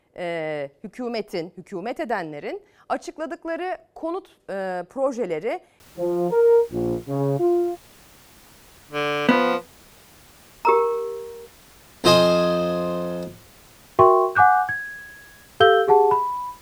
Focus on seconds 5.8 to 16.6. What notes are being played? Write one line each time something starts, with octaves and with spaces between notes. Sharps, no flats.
F3
A#4
A#1
C#3
F4
D3
F3 B3
G4 A#4 A#5
F2 F4 C5 D#5 G#5 C6
F#4 A#4 E5 G5 C6 C#6
F#5 G#5 D6 F#6 G6
G#6
G4 A4 F5 E6 G6 G7
G4 G#4 F#5 A5
B5